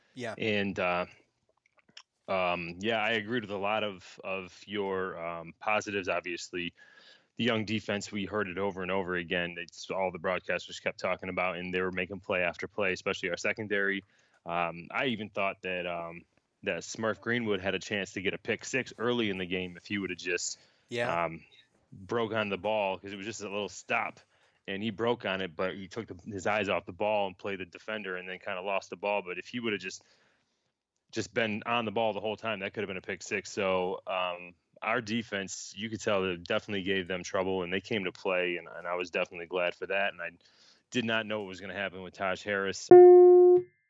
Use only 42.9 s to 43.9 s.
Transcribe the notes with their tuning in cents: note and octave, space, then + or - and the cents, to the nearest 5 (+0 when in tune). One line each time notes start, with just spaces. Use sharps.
F4 +45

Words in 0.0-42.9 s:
Yeah, and uh, um, yeah, I agreed with a lot of of your um, positives. Obviously, the young defense, we heard it over and over again. It's all the broadcasters kept talking about, and they were making play after play, especially our secondary. Um, I even thought that um, that Smurf Greenwood had a chance to get a pick six early in the game if he would have just yeah um, broke on the ball because it was just a little stop and he broke on it, but he took the, his eyes off the ball and played the defender, and then kind of lost the ball. But if he would have just just been on the ball the whole time. That could have been a pick six. So um, our defense, you could tell, that definitely gave them trouble, and they came to play, and, and I was definitely glad for that. And I did not know what was going to happen with Taj Harris.